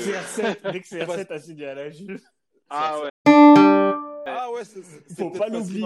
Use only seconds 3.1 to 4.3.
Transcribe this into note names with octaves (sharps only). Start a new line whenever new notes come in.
D4
G3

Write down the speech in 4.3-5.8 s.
Ah ouais, c'est Faut pas l'oublier.